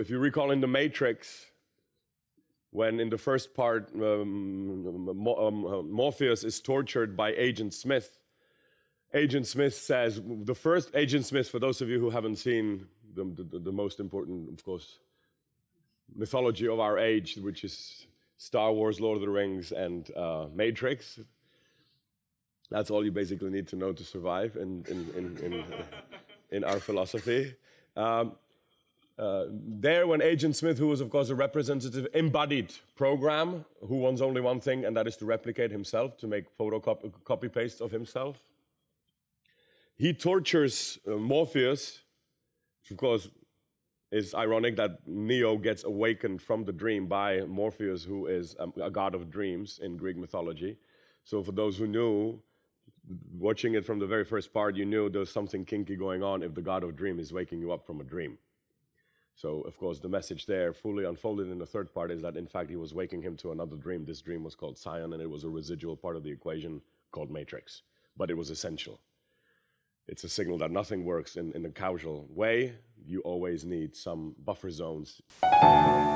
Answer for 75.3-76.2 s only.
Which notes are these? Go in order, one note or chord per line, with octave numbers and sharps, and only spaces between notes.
F#5
G#5
D2 A5
D2